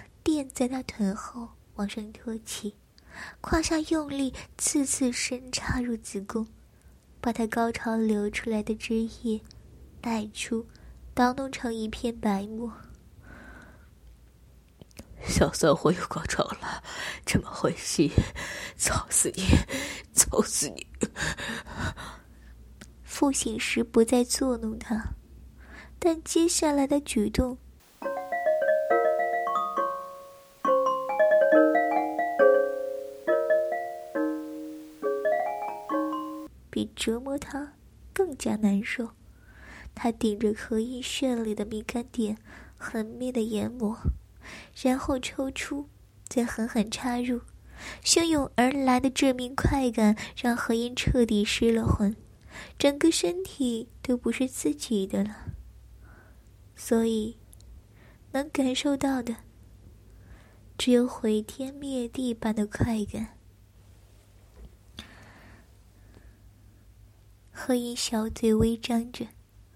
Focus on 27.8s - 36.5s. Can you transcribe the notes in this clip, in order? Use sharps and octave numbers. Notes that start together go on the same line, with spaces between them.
C#4 F#4 C#5 A#5
F#5
F5
D#5
C#5
D#5
F4 A#4 C#5 F5
D#5
F5
F5
C#6
D#6
F#4 C#5 C#6
C#4 F#4 C5 C#6
C6
G#5
D#5
D#5
C#5
D#4 A#4 C#5 D#5
F5
G#5
F#5
F5
C#4 G#4 C5 C#5
C#5
F4 A#4 C#5 D#5
D#5
F5
D#4 F#4 A#4 C#5
C#4 G#4 C#5
D#5
F5
F#5
G#5
G#5
A#5
D#4 F#4 C#5 C#6
C6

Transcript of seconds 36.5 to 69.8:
比折磨他更加难受。他顶着何意绚丽的敏感点，狠命的研磨。然后抽出，再狠狠插入，汹涌而来的致命快感让何音彻底失了魂，整个身体都不是自己的了。所以，能感受到的只有毁天灭地般的快感。何音小嘴微张着，